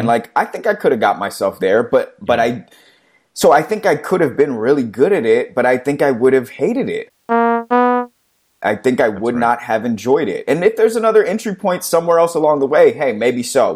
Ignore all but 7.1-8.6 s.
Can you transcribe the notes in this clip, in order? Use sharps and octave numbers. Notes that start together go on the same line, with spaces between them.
A#3
B3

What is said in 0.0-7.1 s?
And like, I think I could have got myself there, but, but I, so I think I could have been really good at it, but I think I would have hated it.